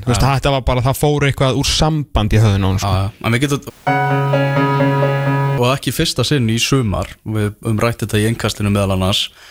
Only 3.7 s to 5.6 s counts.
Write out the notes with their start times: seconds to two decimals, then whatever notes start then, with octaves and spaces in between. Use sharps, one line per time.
3.87 C#3 F#5
4.10 C#3
4.33 C#4
4.56 C#3
4.80 C#3
5.02 C#4
5.26 C#3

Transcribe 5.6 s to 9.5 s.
Og ekki fyrsta sinn í sumar við um rætti þetta í einkastinu meðal annars